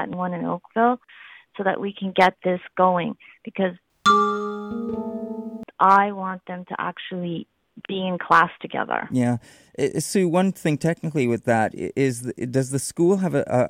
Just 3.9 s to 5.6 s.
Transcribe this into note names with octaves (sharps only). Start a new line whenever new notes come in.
G#3 G#4 D6 F6
A#3
A3 A4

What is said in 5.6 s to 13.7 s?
I want them to actually be in class together. Yeah. Sue, one thing technically with that is does the school have a,